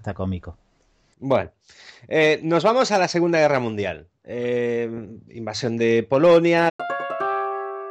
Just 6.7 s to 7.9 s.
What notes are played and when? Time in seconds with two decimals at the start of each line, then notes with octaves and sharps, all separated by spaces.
6.79 F5
6.90 C#5
7.00 C#5
7.10 E5
7.20 G4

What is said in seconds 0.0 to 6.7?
hasta cómico. Bueno, eh, nos vamos a la Segunda Guerra Mundial. Eh, invasión de Polonia,